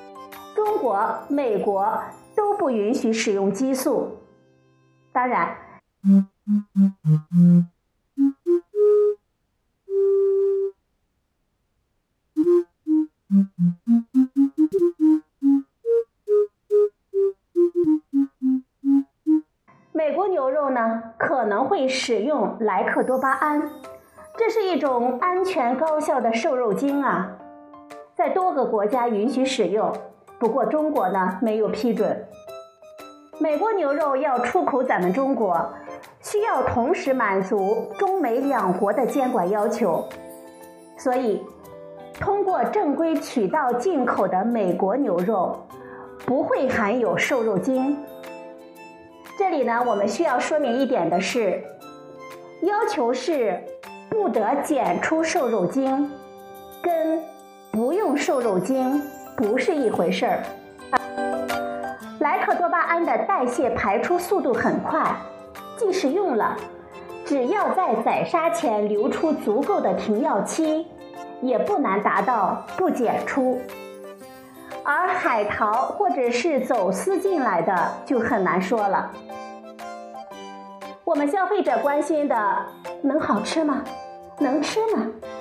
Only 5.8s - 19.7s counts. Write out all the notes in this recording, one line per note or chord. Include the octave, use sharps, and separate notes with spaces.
G3
G#3
G3
D#3
F3
C#4
F4
G#4
G4
D#4
F4
D#4
G3
F3
A#3
C4
C#4
D#4
G4
F4
D#4
C#4
A#4
G#4
G#4
G4
F4
F4
D#4
C#4
C4
C#4
D#4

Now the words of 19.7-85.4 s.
美国牛肉呢可能会使用莱克多巴胺。这是一种安全高效的瘦肉精啊，在多个国家允许使用，不过中国呢没有批准。美国牛肉要出口咱们中国，需要同时满足中美两国的监管要求，所以通过正规渠道进口的美国牛肉不会含有瘦肉精。这里呢，我们需要说明一点的是，要求是。不得检出瘦肉精，跟不用瘦肉精不是一回事儿。莱克多巴胺的代谢排出速度很快，即使用了，只要在宰杀前留出足够的停药期，也不难达到不检出。而海淘或者是走私进来的就很难说了。我们消费者关心的，能好吃吗？能吃吗？